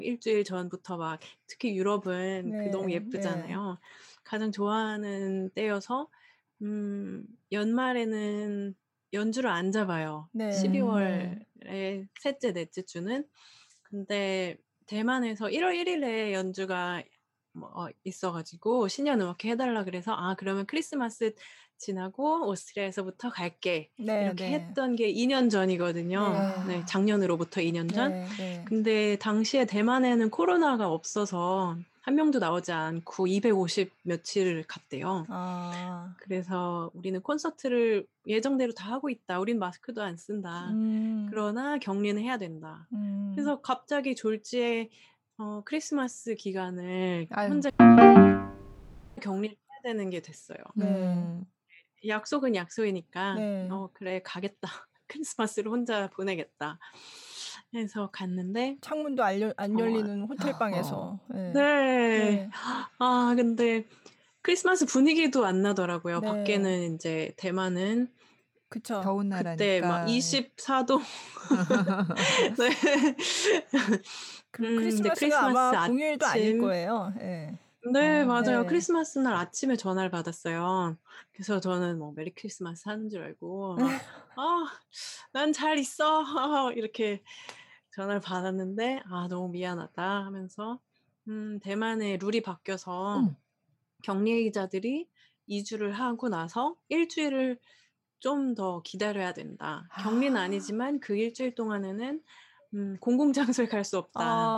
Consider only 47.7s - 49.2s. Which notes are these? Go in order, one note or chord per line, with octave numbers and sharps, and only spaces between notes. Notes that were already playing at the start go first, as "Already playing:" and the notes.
A#2
A#3 G4
G2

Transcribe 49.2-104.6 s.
격리를 해야 되는 게 됐어요. 음. 약속은 약속이니까 네. 어 그래 가겠다. 크리스마스를 혼자 보내겠다. 해서 갔는데 창문도 안, 열, 안 열리는 어, 호텔 방에서. 어. 네. 네. 네. 아 근데 크리스마스 분위기도 안 나더라고요. 네. 밖에는 이제 대만은 그쵸. 더운 나라니까. 그때 막 24도. 네. 음, 크리스마스가 크리스마스 아마 공휴일도 아닐 거예요. 네. 네, 어, 맞아요. 네. 크리스마스 날 아침에 전화를 받았어요. 그래서 저는 뭐 메리 크리스마스 하는 줄 알고, 아, 난잘 있어. 이렇게 전화를 받았는데, 아, 너무 미안하다 하면서, 음, 대만의 룰이 바뀌어서 음. 격리자들이 2주를 하고 나서 일주일을 좀더 기다려야 된다. 격리는 아. 아니지만 그 일주일 동안에는 음, 공공 장소에 갈수 없다. 아.